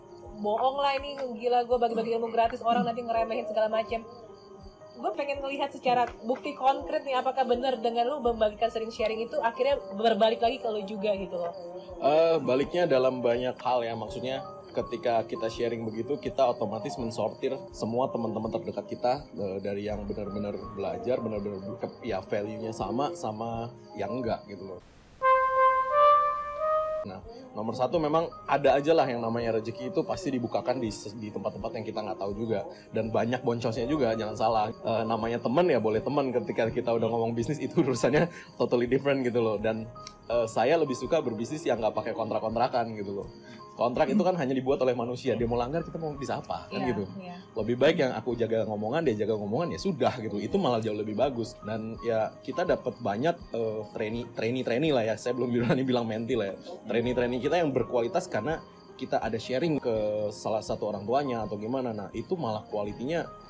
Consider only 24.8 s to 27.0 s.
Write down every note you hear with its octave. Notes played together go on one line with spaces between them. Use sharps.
C5
C5
D5
D#5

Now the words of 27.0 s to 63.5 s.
Nah nomor satu memang ada aja lah yang namanya rezeki itu pasti dibukakan di di tempat-tempat yang kita nggak tahu juga. Dan banyak boncosnya juga jangan salah. Eh, namanya teman ya boleh teman ketika kita udah ngomong bisnis itu urusannya totally different gitu loh. Dan eh, saya lebih suka berbisnis yang nggak pakai kontrak-kontrakan gitu loh kontrak itu kan hanya dibuat oleh manusia. Dia mau langgar kita mau bisa apa? Kan Iya, gitu. iya. lebih baik yang aku jaga ngomongan dia jaga ngomongan ya sudah gitu. Itu malah jauh lebih bagus. Dan ya kita dapat banyak eh, trainee trainee trainee lah ya. Saya belum berani bilang menti lah ya. Trainee trainee kita yang berkualitas karena kita ada sharing ke salah satu orang tuanya atau gimana. Nah itu malah kualitinya